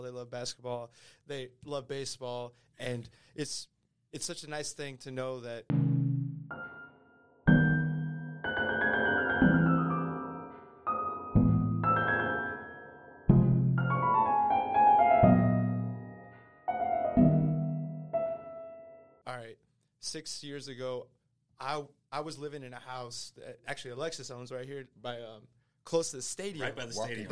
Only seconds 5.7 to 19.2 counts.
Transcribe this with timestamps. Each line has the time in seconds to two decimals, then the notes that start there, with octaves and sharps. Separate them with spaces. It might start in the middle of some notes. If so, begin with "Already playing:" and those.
Already playing: C3 D#3 G#3 C#4
6.51 F6
7.47 D#3 G3 B3 G6
8.44 F#6
8.57 F#6
8.69 G6
8.81 G#6
8.93 G6
9.05 F#6
9.18 F6
9.29 G6
9.41 E3 G3 C4 F#6
9.54 F6
9.66 E6
9.78 D#6
9.90 D6
10.87 D#6
11.35 A2 E3 G#3 B3
11.84 E6
11.96 G6
12.08 G#6
12.20 G6
13.29 C3 F3 G#3
13.78 F6
13.90 C#6
14.02 B5
14.14 A5
14.26 G#5
14.50 G5
14.74 G#5
14.87 G5
14.99 F5
15.10 E5
15.23 A#2 F#3 B3 D#5
16.68 F#5
16.80 F5
16.92 E5
17.04 D#5
17.16 D#3 G3 B3 E5
18.13 E5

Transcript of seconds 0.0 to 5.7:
They love basketball. They love baseball, and it's it's such a nice thing to know that.